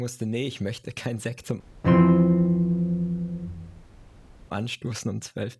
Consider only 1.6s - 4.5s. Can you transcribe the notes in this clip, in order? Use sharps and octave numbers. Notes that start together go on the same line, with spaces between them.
F2 E3 F3 C4 C6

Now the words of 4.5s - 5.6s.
Anstoßen um zwölf,